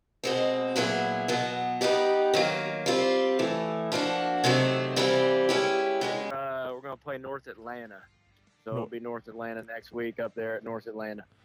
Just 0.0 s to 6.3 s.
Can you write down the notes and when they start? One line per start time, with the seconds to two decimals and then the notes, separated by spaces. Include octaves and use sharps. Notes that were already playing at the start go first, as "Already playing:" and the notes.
0.23 B2 G#3 C4
0.76 A#2 F#3 B3 E4 G#4
1.28 B2 F#3 B3
1.81 G3 B3 D#4 G4
2.34 D#3 F#3 A#3
2.86 G3 C4 F4
3.39 A2 E3 A3
3.92 F3 A#3 D4 F#4
4.44 C3 D#3 F#3 A3 C4
4.96 C3 E3 G3 C4 F4
5.49 G#3 C#4 E4 G4
6.01 B2 G#3 C#4